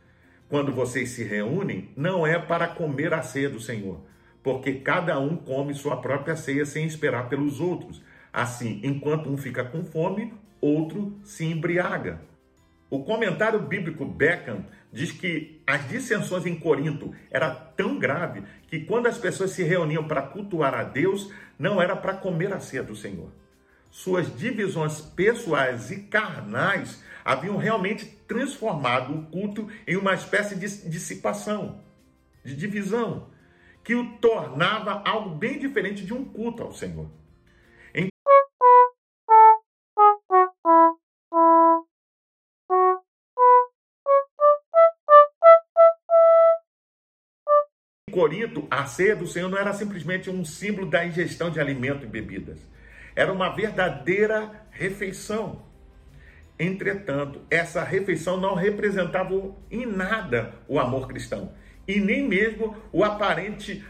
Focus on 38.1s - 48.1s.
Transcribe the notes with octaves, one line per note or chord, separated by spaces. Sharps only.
C#5
B4
A4
G#4
F#4
E4
E4
F#4
B4
C#5
D5
E5
D5
E5
E5
E5
D5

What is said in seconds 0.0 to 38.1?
quando vocês se reúnem, não é para comer a ceia do Senhor, porque cada um come sua própria ceia sem esperar pelos outros. Assim, enquanto um fica com fome, outro se embriaga. O comentário bíblico Beckham diz que as dissensões em Corinto era tão grave que quando as pessoas se reuniam para cultuar a Deus, não era para comer a ceia do Senhor. Suas divisões pessoais e carnais haviam realmente transformado o culto em uma espécie de dissipação, de divisão, que o tornava algo bem diferente de um culto ao Senhor. Em